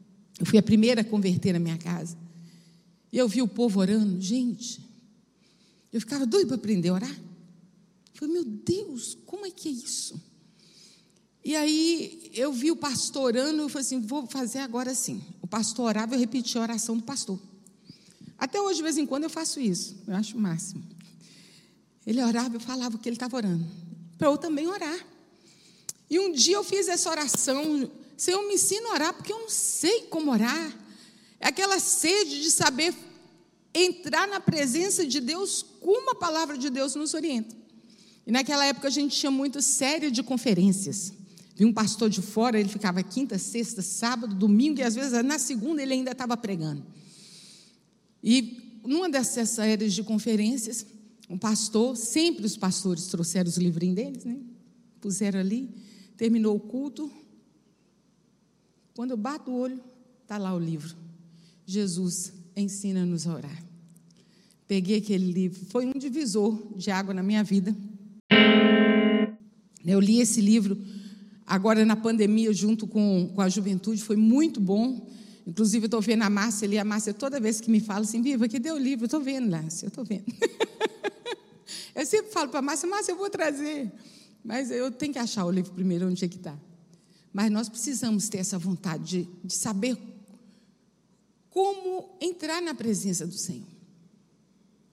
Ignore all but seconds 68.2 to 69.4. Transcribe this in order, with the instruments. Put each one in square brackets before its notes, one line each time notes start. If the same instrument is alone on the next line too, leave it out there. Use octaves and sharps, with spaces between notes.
[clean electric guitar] G#3 A3 C4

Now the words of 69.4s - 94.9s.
Eu li esse livro agora na pandemia, junto com, com a juventude, foi muito bom. Inclusive, estou vendo a Márcia ali, a Márcia toda vez que me fala assim, Viva, que deu o livro? Estou vendo, Lácia, eu estou vendo. Eu sempre falo para a Márcia, Márcia, eu vou trazer. Mas eu tenho que achar o livro primeiro onde é que está. Mas nós precisamos ter essa vontade de, de saber como entrar na presença do Senhor.